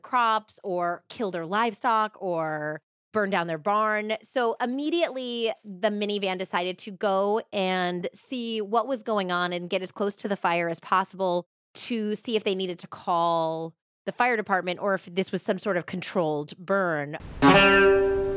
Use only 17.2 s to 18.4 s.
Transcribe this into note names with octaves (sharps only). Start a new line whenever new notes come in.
C#3
F#3
G3